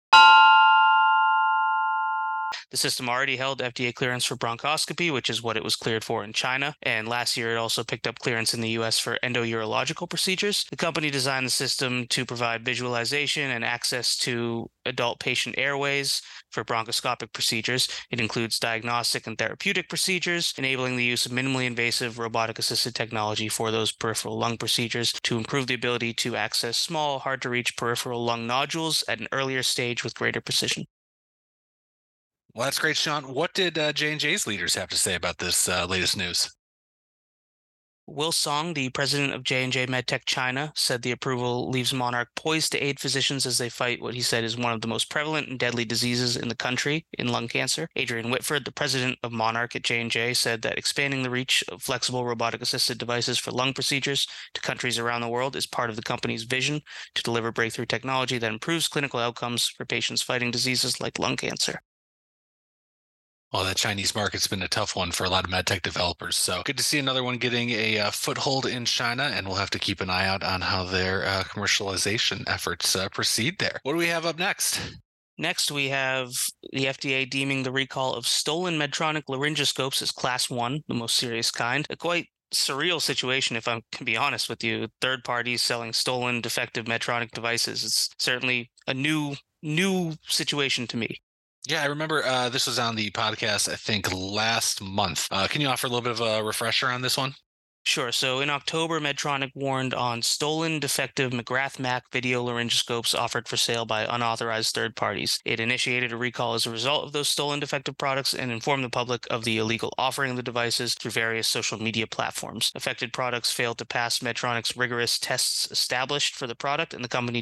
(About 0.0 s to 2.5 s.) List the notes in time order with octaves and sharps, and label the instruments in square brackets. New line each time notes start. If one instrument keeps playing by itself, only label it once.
[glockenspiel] A5 C6 F6 F7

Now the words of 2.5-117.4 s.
The system already held FDA clearance for bronchoscopy, which is what it was cleared for in China. And last year, it also picked up clearance in the US for endourological procedures. The company designed the system to provide visualization and access to adult patient airways for bronchoscopic procedures. It includes diagnostic and therapeutic procedures, enabling the use of minimally invasive robotic assisted technology for those peripheral lung procedures to improve the ability to access small, hard to reach peripheral lung nodules at an earlier stage with greater precision. Well, that's great, Sean. What did uh, J&J's leaders have to say about this uh, latest news? Will Song, the president of J&J MedTech China, said the approval leaves Monarch poised to aid physicians as they fight what he said is one of the most prevalent and deadly diseases in the country in lung cancer. Adrian Whitford, the president of Monarch at J&J, said that expanding the reach of flexible robotic assisted devices for lung procedures to countries around the world is part of the company's vision to deliver breakthrough technology that improves clinical outcomes for patients fighting diseases like lung cancer. Well, the Chinese market's been a tough one for a lot of medtech developers. So good to see another one getting a uh, foothold in China, and we'll have to keep an eye out on how their uh, commercialization efforts uh, proceed there. What do we have up next? Next, we have the FDA deeming the recall of stolen Medtronic laryngoscopes as class one, the most serious kind. A quite surreal situation, if I can be honest with you. Third parties selling stolen, defective Medtronic devices. It's certainly a new, new situation to me. Yeah, I remember uh, this was on the podcast, I think, last month. Uh, can you offer a little bit of a refresher on this one? Sure. So in October, Medtronic warned on stolen, defective McGrath Mac video laryngoscopes offered for sale by unauthorized third parties. It initiated a recall as a result of those stolen, defective products and informed the public of the illegal offering of the devices through various social media platforms. Affected products failed to pass Medtronic's rigorous tests established for the product, and the company